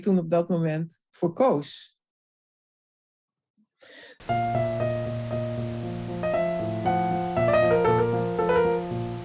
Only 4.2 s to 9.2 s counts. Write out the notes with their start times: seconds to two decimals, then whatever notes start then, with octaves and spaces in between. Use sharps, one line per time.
4.29 A#2 F5
4.54 A#2 E5
4.80 A#2 D#5
5.06 A#2
5.31 A#2 D#5
5.57 A#2
5.83 F3
6.08 F3
6.23 D#5
6.33 F3 E5
6.59 A2
6.85 F3 F#5
7.11 F3
7.37 A#2 E5
7.48 D5
7.53 D#5
7.62 F3
7.71 A#4
7.85 A#2 A4
7.98 A#4
8.13 F3
8.38 F3 A4
8.49 B4
8.56 A#4
8.65 F3
8.91 A#2